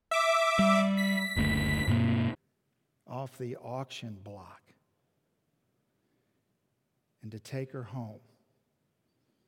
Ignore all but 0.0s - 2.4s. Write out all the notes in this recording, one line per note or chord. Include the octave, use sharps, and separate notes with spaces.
E5 D6
G3
B6
F#1 D2 A3
G2 B2 A#3